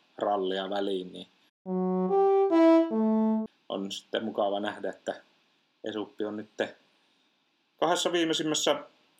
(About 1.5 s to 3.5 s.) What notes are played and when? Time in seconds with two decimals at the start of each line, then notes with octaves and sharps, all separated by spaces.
1.67 F#3
2.09 G4
2.51 E4
2.91 A3